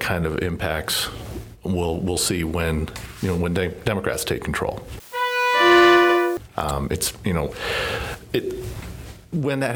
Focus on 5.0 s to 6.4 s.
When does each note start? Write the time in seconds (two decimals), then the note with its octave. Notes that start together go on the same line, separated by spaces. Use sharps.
5.15 B4
5.56 F4 D5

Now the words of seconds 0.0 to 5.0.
kind of impacts we'll we'll see when you know when de- Democrats take control.